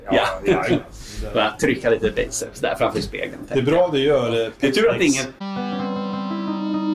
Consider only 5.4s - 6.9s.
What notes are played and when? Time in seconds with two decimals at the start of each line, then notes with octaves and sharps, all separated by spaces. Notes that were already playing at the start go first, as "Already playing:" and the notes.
Already playing: G3
5.56 B3
5.72 C#4
5.79 C4
5.96 C4
6.13 C4
6.30 E4
6.47 D#4
6.74 D#4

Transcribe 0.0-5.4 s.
Ja. ja, ja. Bara trycka lite biceps där framför spegeln. Det är bra du gör eh, Det är tur att ingen...